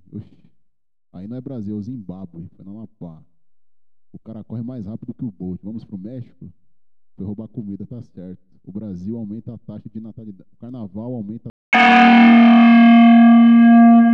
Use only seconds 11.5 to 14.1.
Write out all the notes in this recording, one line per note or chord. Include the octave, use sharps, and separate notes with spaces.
A#3 F#5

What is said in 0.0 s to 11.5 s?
Oxi. Aí não é Brasil, é o Zimbábue. Foi na Amapá. O cara corre mais rápido que o Bolt. Vamos pro México? Foi roubar comida, tá certo. O Brasil aumenta a taxa de natalidade. O carnaval aumenta